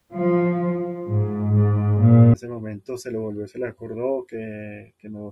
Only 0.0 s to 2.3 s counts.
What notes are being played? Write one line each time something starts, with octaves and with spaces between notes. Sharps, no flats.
F3
G#2
G#2
A#2